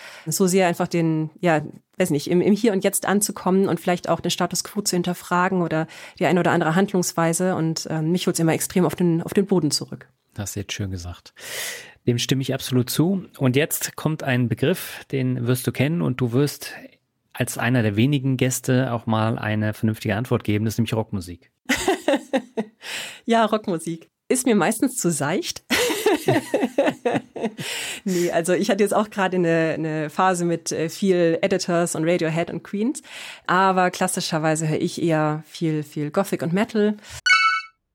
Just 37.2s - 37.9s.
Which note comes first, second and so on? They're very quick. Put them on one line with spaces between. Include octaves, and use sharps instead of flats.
F#6 C#7 E6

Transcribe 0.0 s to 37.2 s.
So sehr einfach den, ja, weiß nicht, im, im Hier und Jetzt anzukommen und vielleicht auch den Status quo zu hinterfragen oder die eine oder andere Handlungsweise. Und äh, mich holt immer extrem auf den, auf den Boden zurück. Hast du jetzt schön gesagt. Dem stimme ich absolut zu. Und jetzt kommt ein Begriff, den wirst du kennen und du wirst als einer der wenigen Gäste auch mal eine vernünftige Antwort geben. Das ist nämlich Rockmusik. ja, Rockmusik. Ist mir meistens zu seicht. nee, also ich hatte jetzt auch gerade eine, eine Phase mit äh, viel Editors und Radiohead und Queens, aber klassischerweise höre ich eher viel, viel Gothic und Metal,